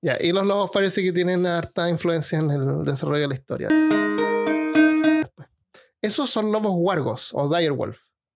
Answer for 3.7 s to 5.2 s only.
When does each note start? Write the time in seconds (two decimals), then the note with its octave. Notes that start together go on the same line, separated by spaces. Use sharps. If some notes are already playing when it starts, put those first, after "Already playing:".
Already playing: D#4
3.90 G#3
4.18 A#4
4.46 D#4
4.75 D#4
5.04 D#4